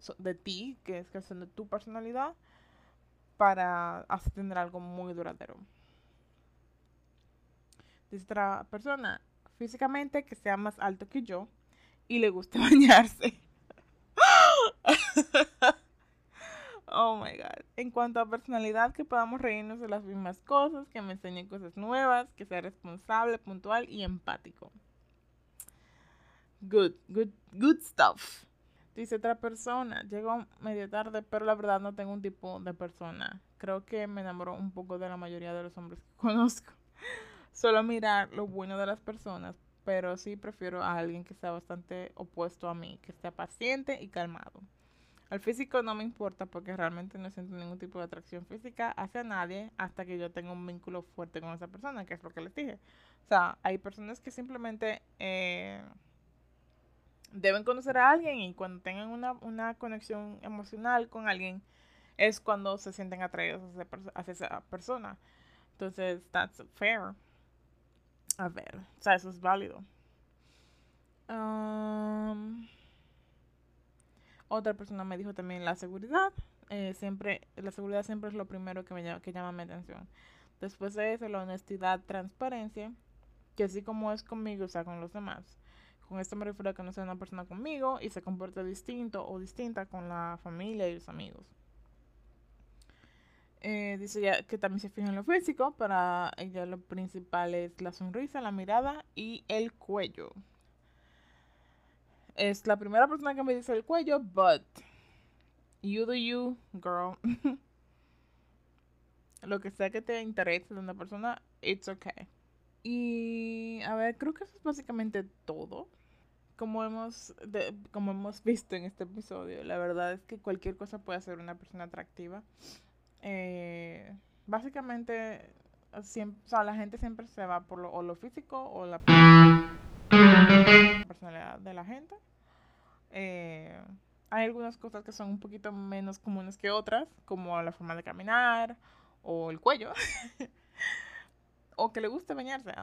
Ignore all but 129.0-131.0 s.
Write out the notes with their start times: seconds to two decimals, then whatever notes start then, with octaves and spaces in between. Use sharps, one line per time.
129.09 E3
130.12 G#3
130.22 G3
130.32 F#3
130.49 G3
130.67 G#3